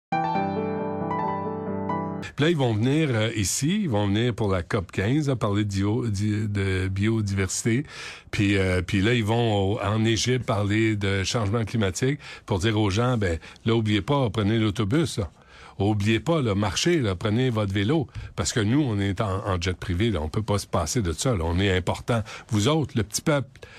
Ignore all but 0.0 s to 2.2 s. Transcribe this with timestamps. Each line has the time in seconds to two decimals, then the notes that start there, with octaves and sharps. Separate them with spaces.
0.12 E3 G5
0.24 A5
0.35 G2 G5
0.56 A3
0.79 G2
1.01 E3
1.11 B5
1.19 G2 A5
1.28 B5
1.45 A3
1.67 G2
1.89 E3 B5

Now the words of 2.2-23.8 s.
Puis là, ils vont venir euh, ici, ils vont venir pour la COP 15, là, parler de, biodiversité. Puis, euh, puis là, ils vont au- en Égypte parler de changement climatique pour dire aux gens, ben là, oubliez pas, prenez l'autobus. Oubliez pas, là, marchez, là, prenez votre vélo. Parce que nous, on est en, en jet privé, là, on peut pas se passer de ça. Là, on est important. Vous autres, le petit peuple,